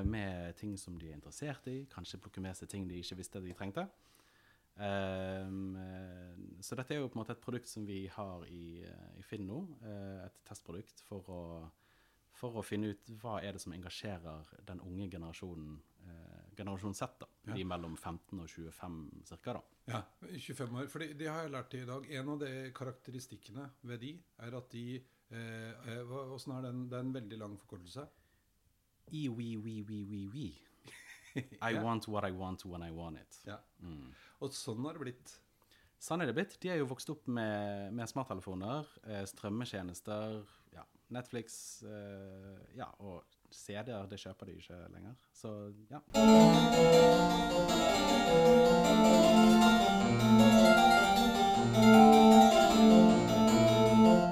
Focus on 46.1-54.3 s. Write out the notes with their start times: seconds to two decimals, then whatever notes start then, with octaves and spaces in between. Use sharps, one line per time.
46.15 A3 C#4
46.28 D4
46.34 E3
46.40 D4
46.53 A#3
46.72 E3 C#4
46.92 A#3 D4
47.11 F3
47.30 A#3
47.50 F3
47.68 A#3 E4
47.81 C#4
47.89 G3
47.94 D4
48.08 A#3 C#4
48.26 E3
48.45 A#3
48.65 F3
48.84 A3 D4
49.04 F3 D4
49.13 E4
49.23 A3 F4
49.37 F4
49.43 F3
49.49 A4
49.61 A#3 F4
49.81 G3
50.00 A#2
50.20 A3
50.39 A#3 C#5
50.52 E5
50.58 F3
50.65 F5
50.77 A#3 G5
50.91 F5
50.97 G3
51.03 G5
51.16 A#3 A5
51.35 G3
51.54 A#2
51.74 A3
51.82 F5
51.93 D3 G5
52.12 A3 G5
52.31 A#3 G5
52.41 E5
52.51 G3 F4
52.61 E4
52.70 A3 D4
52.90 F3
53.09 A#2
53.28 A3
53.48 A#2 E4
53.67 A3
53.86 A3
54.05 F3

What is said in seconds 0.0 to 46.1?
med ting som de er interessert i, kanskje plukke med seg ting de ikke visste de trengte. Eh, så dette er jo på en måte et produkt som vi har i, eh, i Finn nå, eh, et testprodukt for å, for å finne ut hva er det som engasjerer den unge generasjonen, eh, generasjon Z, da, de mellom 15 og 25 cirka da. Ja, 25 år. For det, det har jeg lært i dag. En av de karakteristikkene ved de er at de eh, Åssen er den? Det er en veldig lang forkortelse. I, we, we, we, we, we. I Ja. want what I want when I want it. Ja. Og sånn har det blitt. Sånn er det blitt. De er jo vokst opp med, med smarttelefoner, eh, strømmetjenester, ja, Netflix eh, ja, og CD-er, det kjøper de ikke lenger. Så ja,